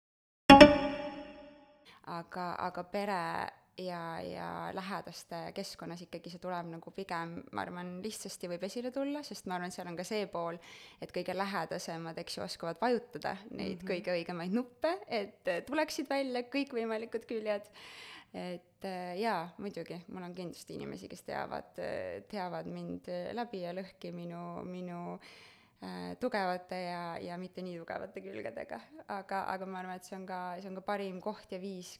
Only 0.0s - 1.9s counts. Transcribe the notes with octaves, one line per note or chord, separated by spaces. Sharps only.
C#4
D4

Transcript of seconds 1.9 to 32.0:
aga, aga pere ja, ja lähedaste keskkonnas ikkagi see tuleb nagu pigem, ma arvan, lihtsasti võib esile tulla, sest ma arvan, seal on ka see pool, et kõige lähedasemad, eks ju, oskavad vajutada neid mm -hmm. kõige õigemaid nuppe, et tuleksid välja kõikvõimalikud küljed et äh, jaa, muidugi, mul on kindlasti inimesi, kes teavad, äh, teavad mind äh, läbi ja lõhki minu, minu äh, tugevate ja, ja mitte nii tugevate külgedega. aga, aga ma arvan, et see on ka, see on ka parim koht ja viis,